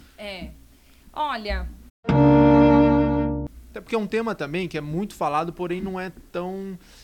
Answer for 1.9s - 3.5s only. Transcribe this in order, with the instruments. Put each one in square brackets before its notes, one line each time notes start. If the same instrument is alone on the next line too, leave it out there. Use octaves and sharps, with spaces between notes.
[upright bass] C#2 [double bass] A#3 D4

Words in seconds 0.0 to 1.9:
É. Olha,